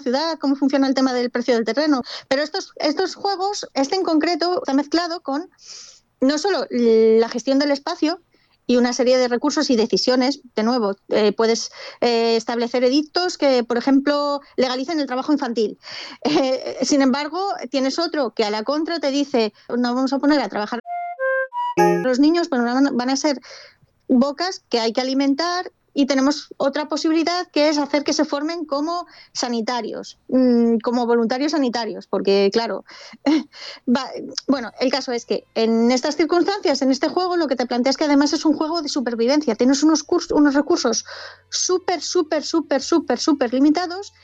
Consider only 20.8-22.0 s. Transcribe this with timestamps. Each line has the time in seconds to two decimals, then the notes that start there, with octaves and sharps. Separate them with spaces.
20.86 F5
21.18 C5
21.53 B5
21.77 F3 G#4 D#5 G#5